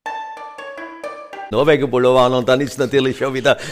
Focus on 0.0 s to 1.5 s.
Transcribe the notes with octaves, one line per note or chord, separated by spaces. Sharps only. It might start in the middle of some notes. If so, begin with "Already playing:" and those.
A5
D5
C#5
E4
D5
G4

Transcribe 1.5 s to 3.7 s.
Norweger Pullover an und dann ist natürlich schon wieder